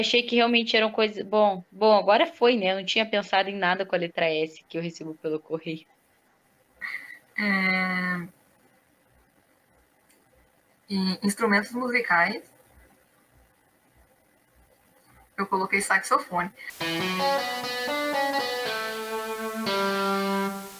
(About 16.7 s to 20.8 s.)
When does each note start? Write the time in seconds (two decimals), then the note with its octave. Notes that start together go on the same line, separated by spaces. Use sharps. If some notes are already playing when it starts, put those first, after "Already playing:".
16.81 E3
17.00 F#3
17.19 C#4
17.38 B3
17.64 B3
17.89 D4
18.14 C#4
18.33 C#4
18.40 B3
18.65 A3
19.66 G3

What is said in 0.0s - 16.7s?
achei que realmente eram coisas. Bom, bom, agora foi, né? Eu não tinha pensado em nada com a letra S que eu recebo pelo correio. É... Instrumentos musicais. Eu coloquei saxofone.